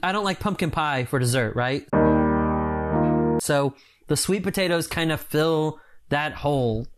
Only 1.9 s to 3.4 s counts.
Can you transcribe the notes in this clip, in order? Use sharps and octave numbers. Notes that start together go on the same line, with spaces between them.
D#2 D#3 G3
D#3 A#3 F4